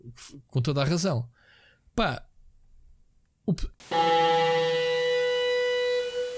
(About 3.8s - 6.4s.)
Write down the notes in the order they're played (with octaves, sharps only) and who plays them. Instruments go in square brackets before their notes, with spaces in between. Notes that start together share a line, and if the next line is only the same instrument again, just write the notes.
[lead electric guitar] B4 G#5